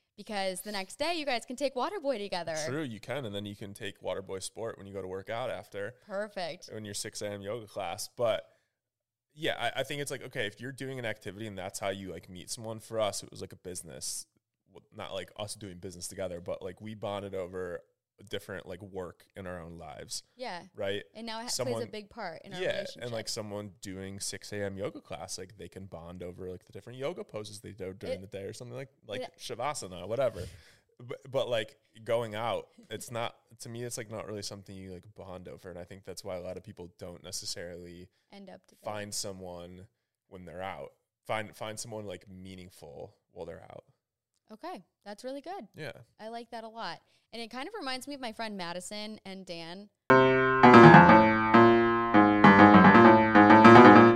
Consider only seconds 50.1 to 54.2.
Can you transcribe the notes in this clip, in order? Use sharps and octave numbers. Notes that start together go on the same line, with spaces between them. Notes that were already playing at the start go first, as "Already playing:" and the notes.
Already playing: C3
B2
A#2
E2
F2
A2
A#2
G#2
G2
G#2
F#2
G2
A#2
A2
G#2
A2
A#2
B2
G#2
A#2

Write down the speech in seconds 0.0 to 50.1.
because the next day you guys can take Waterboy together. true, you can, and then you can take Waterboy Sport when you go to work out after. Perfect. in your 6 a.m. yoga class. But yeah, I, I think it's like, okay, if you're doing an activity and that's how you like meet someone, for us, it was like a business, not like us doing business together, but like we bonded over different like work in our own lives, Yeah. right? And now it ha- plays a big part in our yeah, relationship. and like someone doing 6 a.m. yoga class, like they can bond over like the different yoga poses they do during It- the day or something like like it- shavasana, whatever. But, but like going out, it's not to me. It's like not really something you like bond over, and I think that's why a lot of people don't necessarily end up together. find someone when they're out. Find find someone like meaningful while they're out. Okay. That's really good. Yeah, I like that a lot. And it kind of reminds me of my friend Madison and Dan.